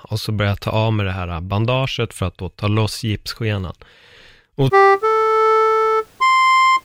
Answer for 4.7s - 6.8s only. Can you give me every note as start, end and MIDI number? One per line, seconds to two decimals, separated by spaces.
4.73 4.94 67
5.03 5.99 69
6.21 6.76 84